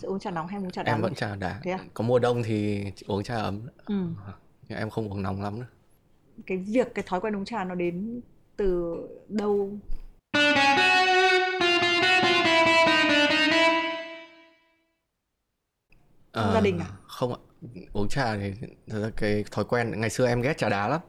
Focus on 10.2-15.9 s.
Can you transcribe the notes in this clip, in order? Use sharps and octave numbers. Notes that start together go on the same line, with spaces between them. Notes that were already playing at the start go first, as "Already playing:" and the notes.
D4
C#4
F#4
F4
F4
F#4
F4
E4
E4
D#4
D4
D#4
E4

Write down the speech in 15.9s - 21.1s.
Trong Ờ, gia đình à? không ạ. Uống trà thì thật ra cái thói quen ngày xưa em ghét trà đá lắm.